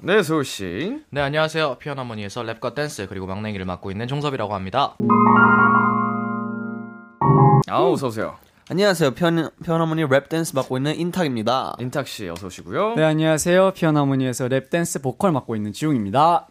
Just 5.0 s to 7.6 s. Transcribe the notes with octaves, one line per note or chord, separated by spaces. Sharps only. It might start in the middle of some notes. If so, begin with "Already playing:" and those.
Already playing: A#2 G#3
C6 D#6
A#5 C#6
F6
C6 D#6
C#6 F6
C6 D#6
C#2 C3 D#3 A#5 C#6
G#5 C6